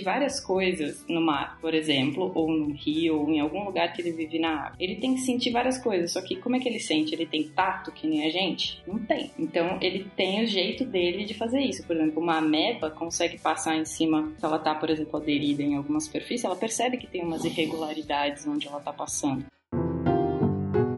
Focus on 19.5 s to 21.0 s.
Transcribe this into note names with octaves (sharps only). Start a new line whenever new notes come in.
F2 C3 E3
E2 C3 D#3 F4 G4
G2 D3
F#4 G#4
B2